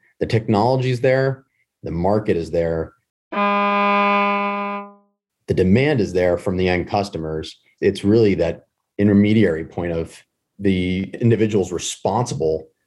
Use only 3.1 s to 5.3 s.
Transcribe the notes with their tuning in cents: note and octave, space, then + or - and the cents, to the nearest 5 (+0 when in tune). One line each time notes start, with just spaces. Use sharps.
G#3 -45